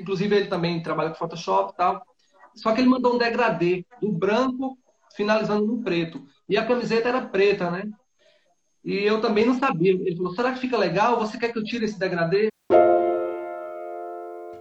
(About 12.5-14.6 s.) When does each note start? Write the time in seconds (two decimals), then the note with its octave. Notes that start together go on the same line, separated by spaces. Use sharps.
12.70 F4 A4 C5 D#5 F5